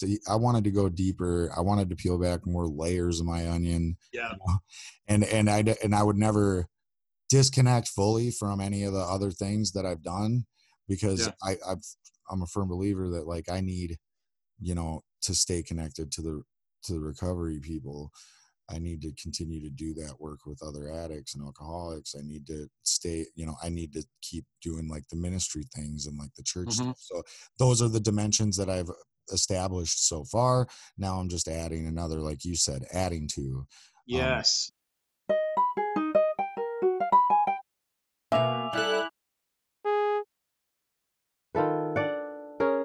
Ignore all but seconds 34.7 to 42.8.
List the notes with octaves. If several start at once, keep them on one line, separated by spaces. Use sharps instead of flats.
D#5
B5
G#4
D#4
D#5
G5
A#4
F#4
F5
B5
G#5
G5
B2 A#3 E5 G#5 D6 F7
G3 E4 A4 F#6
G#4
D#3 F4 A4 B4
D4 D5 F#5
C#4 G#4 A#4